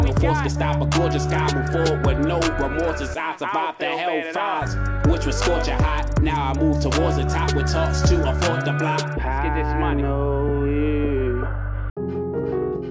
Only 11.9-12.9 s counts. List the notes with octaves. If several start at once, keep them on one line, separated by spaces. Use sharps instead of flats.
F2 C3 F#3 G#4
G#4
C2 C3 D#3 A#4
G#4
F#4
G#4
C3 F3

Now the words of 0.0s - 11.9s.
No force can stop a gorgeous sky, move forward with no remorse. I survived the hell fires, which was scorching hot. Now I move towards the top with talks to afford the block. Let's get this money.